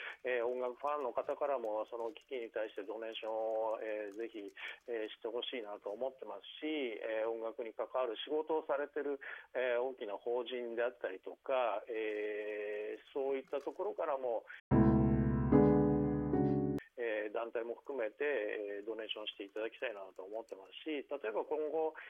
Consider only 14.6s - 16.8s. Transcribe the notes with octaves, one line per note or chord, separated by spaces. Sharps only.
C#2 B2 A3 E4
D3 G#3 B3 D4 G#4
C#3 G#3 D4 F#4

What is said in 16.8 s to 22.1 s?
えー団体も含めて、えードネーションしていただきたいなと思ってますし例えば今後、